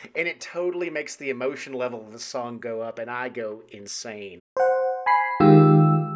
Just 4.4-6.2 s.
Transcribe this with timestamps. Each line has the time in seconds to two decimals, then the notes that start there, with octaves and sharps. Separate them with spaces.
4.57 C5 F#5
5.06 G#5 B5 C7
5.40 D#3 G#3 F4 G4 E6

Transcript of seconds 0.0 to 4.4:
and it totally makes the emotion level of the song go up, and I go insane.